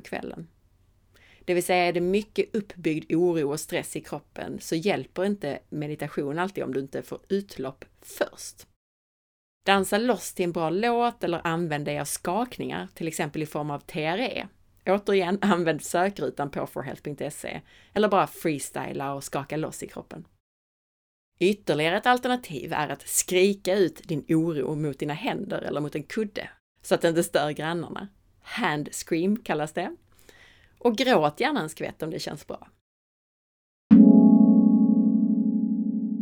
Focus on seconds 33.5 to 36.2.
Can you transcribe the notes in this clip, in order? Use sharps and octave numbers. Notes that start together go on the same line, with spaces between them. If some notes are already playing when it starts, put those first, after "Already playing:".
F#3 G#3 A3 B3 C#4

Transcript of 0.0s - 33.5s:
kvällen. Det vill säga, är det mycket uppbyggd oro och stress i kroppen så hjälper inte meditation alltid om du inte får utlopp först. Dansa loss till en bra låt eller använd dig av skakningar, till exempel i form av TRE. Återigen, använd sökrutan på forhealth.se eller bara freestyla och skaka loss i kroppen. Ytterligare ett alternativ är att skrika ut din oro mot dina händer eller mot en kudde så att det inte stör grannarna. Hand scream kallas det. Och gråt gärna en skvätt om det känns bra.